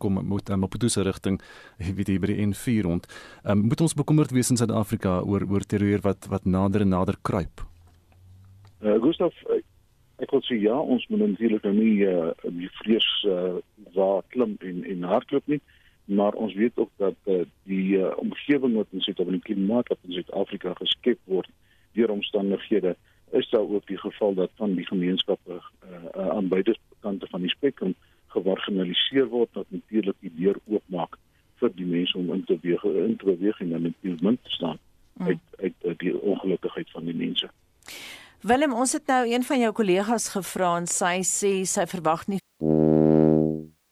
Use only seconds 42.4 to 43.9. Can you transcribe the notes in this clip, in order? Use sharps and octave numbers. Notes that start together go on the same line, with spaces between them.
D#2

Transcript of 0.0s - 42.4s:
kom moet um, Maputo se rigting weet jy by die N4 rond. Um, moet ons bekommerd wees in Suid-Afrika oor oor terreur wat wat nader en nader kruip. Uh, Gustav ek wil sê ja, ons moet natuurlik nou nie uh, die vrees uh, waar klim en en hardloop nie maar ons weet ook dat uh, die uh, omgewing wat ons het op die klimaat wat in Suid-Afrika geskep word deur omstandighede is daar ook die geval dat van die gemeenskappe uh, uh, aan beide kante van die spektrum gemarginaliseer word wat natuurlik die deur oopmaak vir die mense om in te beweeg in te beweeg en in die min te staan mm. uit uit uh, die ongelukkigheid van die mense. Willem, ons het nou een van jou kollegas gevra en sy sê sy verwag nie